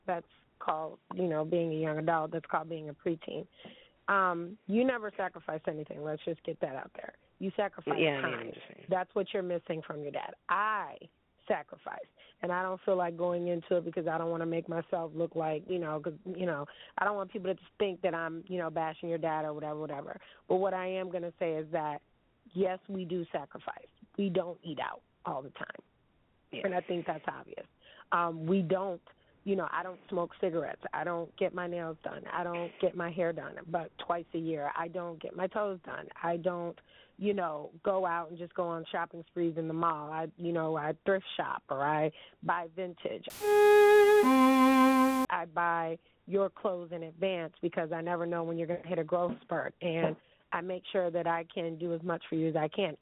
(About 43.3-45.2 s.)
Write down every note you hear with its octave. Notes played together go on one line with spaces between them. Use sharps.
G#4
C4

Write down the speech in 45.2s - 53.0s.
I buy your clothes in advance because I never know when you're going to hit a growth spurt and I make sure that I can do as much for you as I can.